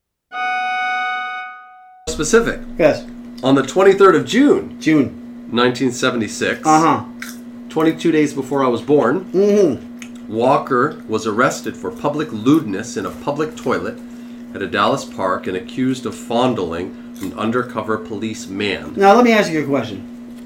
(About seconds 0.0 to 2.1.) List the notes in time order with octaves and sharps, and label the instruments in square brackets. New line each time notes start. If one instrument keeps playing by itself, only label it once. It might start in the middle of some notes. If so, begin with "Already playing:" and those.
[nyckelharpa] F#5 D#6